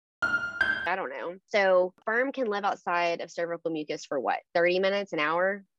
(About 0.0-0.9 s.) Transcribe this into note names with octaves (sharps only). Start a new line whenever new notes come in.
F6
G6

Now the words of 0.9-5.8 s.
I don't know. So sperm can live outside of cervical mucus for what? 30 minutes, an hour?